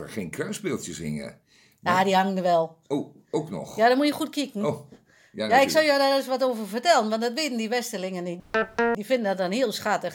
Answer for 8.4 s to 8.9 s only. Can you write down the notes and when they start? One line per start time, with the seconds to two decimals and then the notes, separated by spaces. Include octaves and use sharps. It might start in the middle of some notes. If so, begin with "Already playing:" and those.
8.54 A3
8.79 A#3